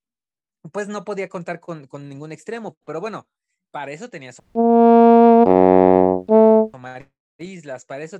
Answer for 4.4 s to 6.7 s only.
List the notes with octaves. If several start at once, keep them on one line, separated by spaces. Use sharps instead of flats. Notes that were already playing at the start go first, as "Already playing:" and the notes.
A#3
F#2
A3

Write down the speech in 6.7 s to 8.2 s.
a Omar Islas, para eso